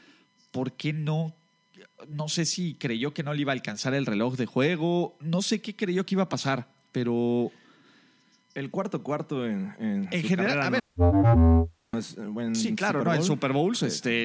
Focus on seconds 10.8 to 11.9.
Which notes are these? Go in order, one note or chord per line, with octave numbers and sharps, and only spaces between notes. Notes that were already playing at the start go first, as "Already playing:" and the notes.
F2
G2
A#2
E2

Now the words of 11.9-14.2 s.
no es buen sí, claro, Super no, en Bowl. Super Bowls, Sí, este.